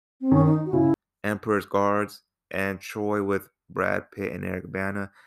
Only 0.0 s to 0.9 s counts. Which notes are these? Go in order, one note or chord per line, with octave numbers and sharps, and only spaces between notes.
C4
D#3 C#4
D#4
F#4
C#3 E4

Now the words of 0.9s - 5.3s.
Emperor's Guards, and Troy with Brad Pitt and Eric Bana.